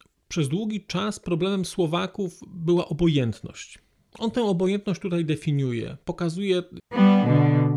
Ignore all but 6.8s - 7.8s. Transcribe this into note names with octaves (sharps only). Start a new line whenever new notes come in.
G3 B3
B2 D3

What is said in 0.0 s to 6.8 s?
przez długi czas problemem Słowaków była obojętność. On tę obojętność tutaj definiuje, pokazuje,